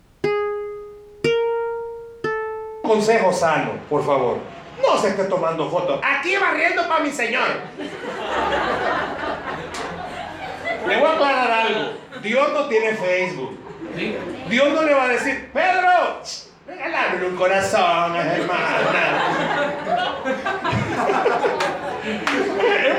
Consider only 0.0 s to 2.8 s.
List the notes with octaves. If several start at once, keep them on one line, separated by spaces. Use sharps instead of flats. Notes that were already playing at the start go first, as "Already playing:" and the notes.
G#4
A#4
A4